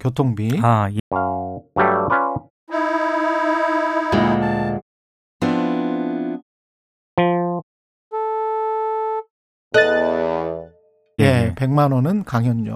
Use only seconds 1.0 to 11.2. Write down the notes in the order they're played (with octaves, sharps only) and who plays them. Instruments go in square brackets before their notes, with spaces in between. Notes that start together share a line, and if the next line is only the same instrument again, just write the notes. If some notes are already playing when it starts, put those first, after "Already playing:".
[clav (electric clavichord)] F#2 F5
G2 F#3 G3 A3
C#4 F4 B4 D5
[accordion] D#4 E4
[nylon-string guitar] D2 A#2 G#3
[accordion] A5
[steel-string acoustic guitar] F3 B3 C4 D4 E4 F4
[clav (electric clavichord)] F3
[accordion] A4
[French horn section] E2 [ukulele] A4 [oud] D#5 [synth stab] F#6 A6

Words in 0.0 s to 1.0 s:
교통비. 아, 예.